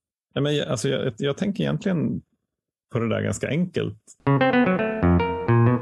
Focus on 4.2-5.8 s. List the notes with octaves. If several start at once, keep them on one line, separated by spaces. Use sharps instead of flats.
C#3
C4
B3
F#3
A3
F2
A#4
A#2
B2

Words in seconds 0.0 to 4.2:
Ja, men jag, alltså jag, jag tänker egentligen på det där ganska enkelt.